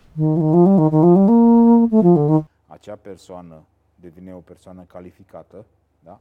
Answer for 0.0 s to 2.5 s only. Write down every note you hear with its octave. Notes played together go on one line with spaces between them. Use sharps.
D#3
F3
D#3
F3
G3
D#3
D#3
F3
G3
A#3
A3
F3
D3
D#3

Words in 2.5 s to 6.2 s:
Acea persoană devine o persoană calificată, da?